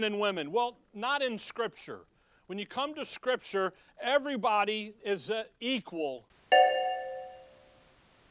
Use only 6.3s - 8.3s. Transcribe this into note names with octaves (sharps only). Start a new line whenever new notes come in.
C5 D5 E5 F#5 A6 F7